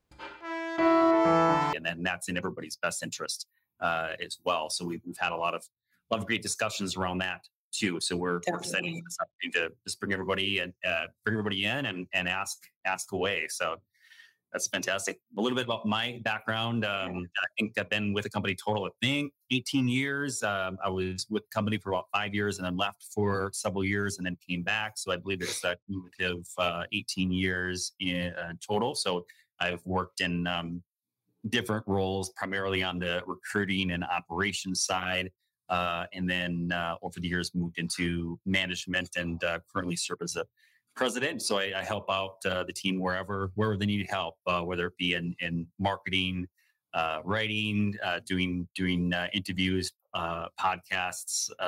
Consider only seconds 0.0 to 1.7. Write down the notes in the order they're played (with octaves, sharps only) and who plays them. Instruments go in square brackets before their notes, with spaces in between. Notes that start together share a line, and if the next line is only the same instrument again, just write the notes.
[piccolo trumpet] E4
[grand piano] E4 [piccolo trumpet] F#4
[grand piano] E4
[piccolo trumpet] A4
[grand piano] E3
D3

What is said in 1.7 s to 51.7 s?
And then that's in everybody's best interest uh, as well. So we've, we've had a lot of a lot of great discussions around that too. So we're, we're excited to just bring everybody and uh, bring everybody in and, and ask ask away. So that's fantastic. A little bit about my background. Um, I think I've been with the company total, I think, 18 years. Um, I was with the company for about five years and then left for several years and then came back. So I believe it's a cumulative uh, 18 years in uh, total. So I've worked in um, different roles, primarily on the recruiting and operations side. Uh, and then uh, over the years, moved into management and uh, currently serve as a president. So I, I help out uh, the team wherever wherever they need help, uh, whether it be in, in marketing, uh, writing, doing doing interviews, podcasts,